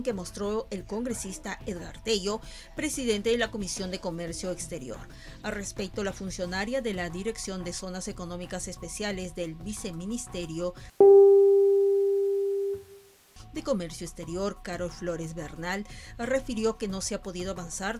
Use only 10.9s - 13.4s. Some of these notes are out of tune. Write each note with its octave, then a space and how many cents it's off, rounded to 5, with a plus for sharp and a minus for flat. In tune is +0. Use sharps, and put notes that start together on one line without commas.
G4 +20